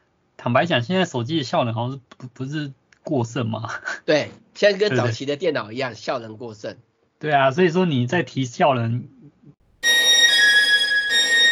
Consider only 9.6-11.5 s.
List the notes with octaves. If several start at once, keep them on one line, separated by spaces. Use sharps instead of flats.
A#6
G#6
A#6